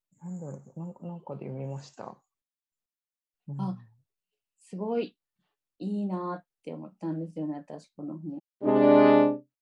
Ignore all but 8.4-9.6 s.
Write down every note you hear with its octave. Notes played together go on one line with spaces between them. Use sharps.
C3 G#3 D4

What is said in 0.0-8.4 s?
なんだろう。なんかなんかで読みました。うん。あすごいいいなって思ったんですよね、私このう本。